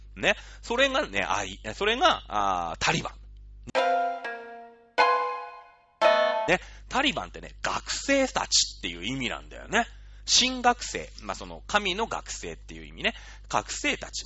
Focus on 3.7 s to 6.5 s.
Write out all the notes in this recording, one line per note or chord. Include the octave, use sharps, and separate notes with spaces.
C4 B4 E5 F5
A#3
B4 F5 G#5 C6
A3 B3 D#5